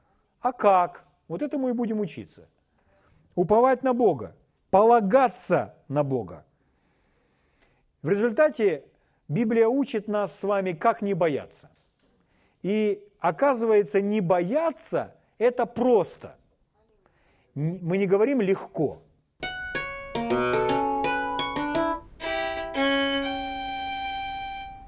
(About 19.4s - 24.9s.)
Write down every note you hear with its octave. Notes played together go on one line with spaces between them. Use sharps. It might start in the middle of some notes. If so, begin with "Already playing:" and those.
F#5
C#5
A#3
B2
A4
C#4
B4
C#6
D4
E4
E4 G4
C#4
G5